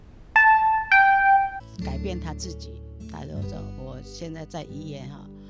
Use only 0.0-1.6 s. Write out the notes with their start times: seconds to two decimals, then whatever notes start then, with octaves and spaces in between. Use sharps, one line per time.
0.36 A5
0.92 G5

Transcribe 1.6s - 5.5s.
改变他自己，他就说我现在在医院哈。